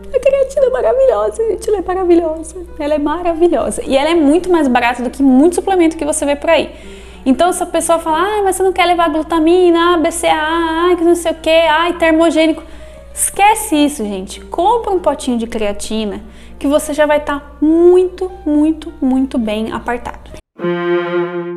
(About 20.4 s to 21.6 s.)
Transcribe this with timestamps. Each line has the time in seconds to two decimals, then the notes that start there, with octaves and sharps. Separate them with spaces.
20.59 F3